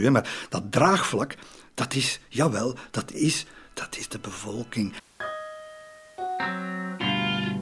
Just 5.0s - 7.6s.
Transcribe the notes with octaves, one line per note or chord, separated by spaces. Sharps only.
D#5 G#6
F#4
F#3 C4 A#5
D2 G2 B2 F4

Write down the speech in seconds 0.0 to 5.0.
Hè, maar dat draagvlak, dat is, jawel, dat is dat is de bevolking.